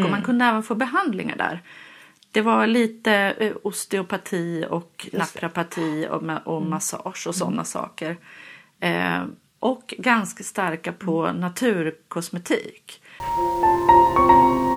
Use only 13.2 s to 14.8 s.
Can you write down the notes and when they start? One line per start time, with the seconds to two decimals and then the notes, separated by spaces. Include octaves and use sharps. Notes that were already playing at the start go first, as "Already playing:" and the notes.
Already playing: C#5 A#5
13.37 F3
13.63 C5 A5
13.89 F3 A#5
14.16 C4 C#6
14.29 A#5
14.42 C4